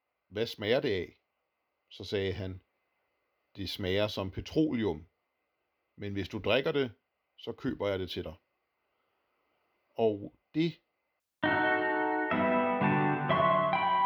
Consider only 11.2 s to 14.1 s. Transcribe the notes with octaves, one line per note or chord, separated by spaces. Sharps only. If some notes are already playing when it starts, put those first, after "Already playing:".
D#4 F#4 A4
G3 B3 E5
D3 F#4 G4 A5
F#3 E5 C6 C#6
G5 B5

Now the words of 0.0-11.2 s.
hvad smager det af? Så sagde han, det smager som petroleum, men hvis du drikker det, så køber jeg det til dig. Og det